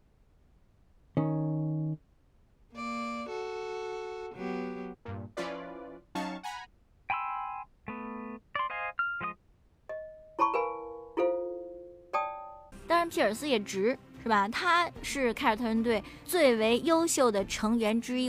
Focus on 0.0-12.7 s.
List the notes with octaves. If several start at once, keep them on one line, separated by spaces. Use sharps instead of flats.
D#3 C#4
A#3 D5
F#4 A4
F#3 B3 G4
G2 A#2
F3 C#4 E4 F4 B4 D5
F#3 C#4 D#4 F5 A5 C#6
F#5 G#5 A#5 B5
G5 G#5 B5 C6 E6
A3 B3
D5 C6
C5 D#5 F5 G#5 C6
F6
F3 G#3 D#5 F#5 D#6
D#5
E4 C#5 A5 B5 C#6
A#4 B4 F5 G#5 B5
E4 F4 A4 C5 F5
C#5 D5 G5 A5 D#6